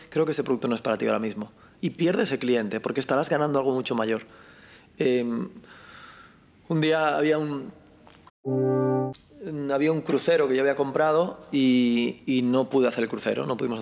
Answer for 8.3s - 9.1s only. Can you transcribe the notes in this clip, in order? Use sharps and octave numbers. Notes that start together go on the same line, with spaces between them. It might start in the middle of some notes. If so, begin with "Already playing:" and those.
C3 D4 G4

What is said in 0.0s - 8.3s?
Creo que ese producto no es para ti ahora mismo. Y pierde ese cliente porque estarás ganando algo mucho mayor. Em, un día había un,